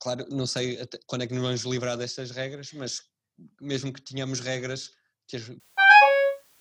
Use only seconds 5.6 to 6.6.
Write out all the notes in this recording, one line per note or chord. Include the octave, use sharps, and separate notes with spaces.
G5
G#5
C#5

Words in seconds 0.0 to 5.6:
claro, não sei quando é que nos vamos livrar destas regras, mas mesmo que tenhamos regras, que,